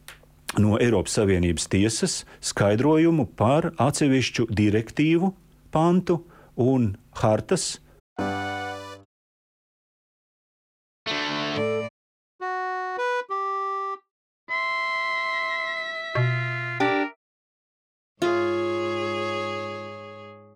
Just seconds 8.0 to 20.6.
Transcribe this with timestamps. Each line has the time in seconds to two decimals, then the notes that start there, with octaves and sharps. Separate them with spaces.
8.19 G2 B4 D5 F#5
11.07 D3 A3
11.52 A2 A4 D5
12.41 F#4
12.98 B4
13.30 G4
14.50 E5 C6 B6
16.15 B2 F4
16.80 D4 G4 A#4
18.22 G#2 F4 G#4 C#5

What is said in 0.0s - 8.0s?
no Eiropas Savienības tiesas skaidrojumu par atsevišķu direktīvu pantu un hartas